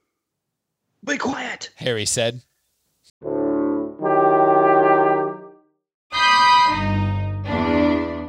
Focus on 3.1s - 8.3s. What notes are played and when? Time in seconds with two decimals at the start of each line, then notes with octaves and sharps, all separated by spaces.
3.23 D2 A2
4.01 D#3 F#3 E4 G4
6.14 B5 D6 D#6 G6 B6 C7
6.69 G1 D#4
7.46 E2 D4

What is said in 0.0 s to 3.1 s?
Be quiet! Harry said,